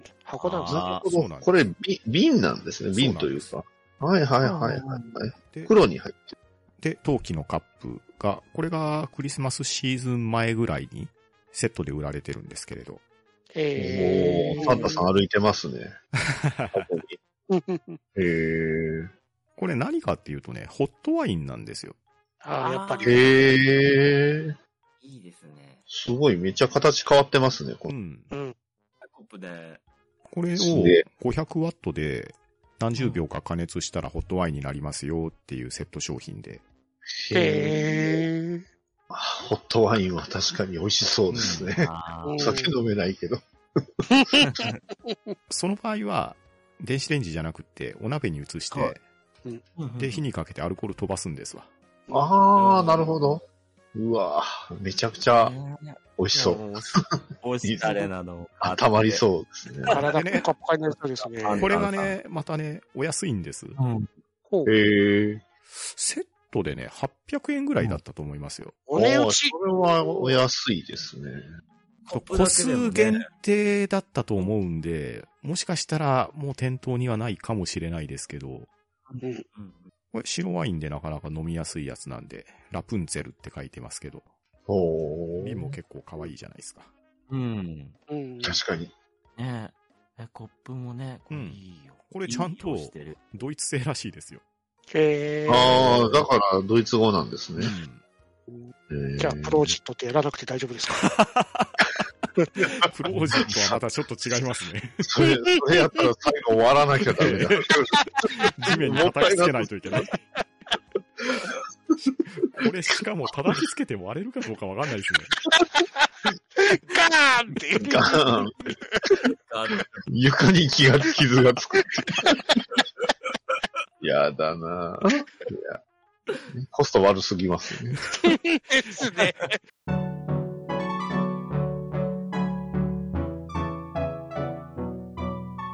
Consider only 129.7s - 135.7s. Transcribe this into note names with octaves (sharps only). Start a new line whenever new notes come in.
E2 D3 F#3 F#5 A5
E2 D3 F#3
E2 D3 F#3 G#5 B5
A5 C#6
A5 C#6
B5 D6
E2 D3 F#3 A5 C#6
D2 D3 F#3
D2 D3 F#3
D2 D3 F#3 G#5 B5
D2 D3 F#3
E2 C#3 E3
D6
E2 C#3 E3 A5 C#6
E2 C#3 E3 E5 G#5
E5
E2 C#3 E3 D5 F#5
E2 B2 F#3
E2 B2 F#3 B5 D6
A5 C#6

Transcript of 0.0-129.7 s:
箱なんですね。あそうなんですこれ、瓶瓶なんですね。瓶というか。はいはいはいはいはい。で、袋に入ってる。で、陶器のカップが、これがクリスマスシーズン前ぐらいにセットで売られてるんですけれど。えー、おー、サンタさん歩いてますね。ここに。へー。これ何かっていうとね、ホットワインなんですよ。ああ、やっぱり。へー。いいですね。すごい、めっちゃ形変わってますね。このうん。うん。コップで、これをすげえ500ワットで 何十秒か加熱したらホットワインになりますよっていうセット商品で。へー。ホットワインは確かに美味しそうですね。あうんお 酒飲めないけど。その場合は、電子レンジじゃなくってお鍋に移して、はいーで、火にかけてアルコール飛ばすんですわ。あー、なるほど。うわぁ、めちゃくちゃ美味しそう。う。おしゃれなの。あたまりそうですね。体ポカポカになりそうですね。あこれがね、またね、お安いんです。うん。へー。セットでね、800円ぐらいだったと思いますよ。お値打ちあー。それはお安いですね。個数限定だったと思うんで、もしかしたらもう店頭にはないかもしれないですけど、これ白ワインでなかなか飲みやすいやつなんで、ラプンツェルって書いてますけど、お瓶もー。結構可愛いじゃないですか。うん。うん。確かに。ねえ。え、コップもね、これうんいいよ。これちゃんとドイツ製らしいですよ。えー、ああ、だからドイツ語なんですね。へーじゃあ、プロジットってやらなくて大丈夫ですか？プロジェクトはまたちょっと違いますね。それ、それやったら最後終わらなきゃダメだ。地面に叩きつけないといけない。これしかも叩きつけて割れるかどうかわかんないですね。ガーンって。ガーンあ床に気が、傷がつく。やだなぁ。コスト悪すぎますね。ですね。